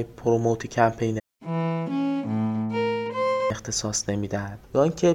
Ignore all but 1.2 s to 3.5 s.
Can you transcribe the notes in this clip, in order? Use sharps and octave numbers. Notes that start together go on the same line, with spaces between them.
E3
C#4
A2
A#4
C5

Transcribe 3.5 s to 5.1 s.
اختصاص نمیدن یا اینکه